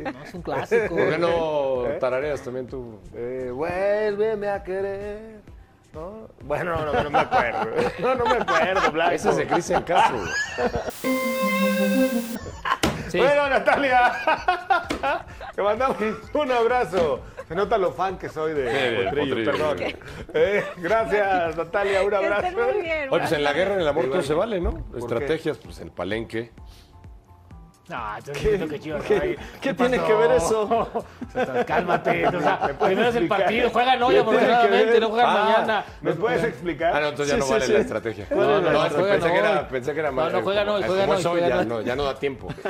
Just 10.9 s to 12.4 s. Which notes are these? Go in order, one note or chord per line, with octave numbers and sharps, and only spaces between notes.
C4 C5
A#3
G3
G3
G3
C4
A#3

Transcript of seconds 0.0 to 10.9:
No, es un clásico. ¿Por qué no ¿Eh? tarareas también tú? Eh, vuélveme a querer. ¿No? Bueno, no, no, no me acuerdo. No, no me acuerdo, Blanco. Ese es de Cristian Castro.